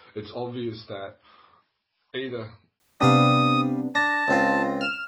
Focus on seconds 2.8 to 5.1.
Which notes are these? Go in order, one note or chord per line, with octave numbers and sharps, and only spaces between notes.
C3 G3 B3 D4 B4 F5 D#6
D4 A5 A#6
C#2 C4 F4
F6 E7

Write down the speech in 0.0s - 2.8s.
it's obvious that either